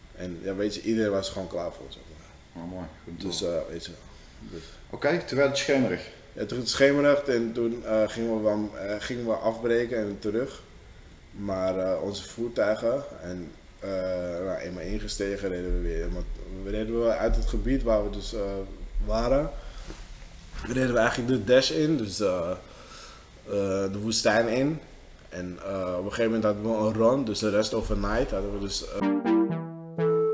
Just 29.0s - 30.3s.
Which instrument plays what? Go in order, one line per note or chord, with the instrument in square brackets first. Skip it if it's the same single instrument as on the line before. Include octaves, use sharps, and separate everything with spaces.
[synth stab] G3 A#3 [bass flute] D4
[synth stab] G3 A#3 [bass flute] E4
[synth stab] E3
[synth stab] E3 [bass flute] A4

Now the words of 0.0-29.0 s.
En ja, weet je, iedereen was gewoon klaar voor, zeg maar. Oh, mooi. Goed Dus eh, weet je, dus, Oké, toen werd het schemerig. Ja, toen het schemerig en toen eh, gingen, we eh, gingen we afbreken en terug. Maar onze voertuigen en nou, eenmaal ingestegen reden we weer. We reden we uit het gebied waar we dus waren. Reden we eigenlijk de dash in, dus de woestijn in. En op een gegeven moment hadden we een run, dus de rest overnight hadden we dus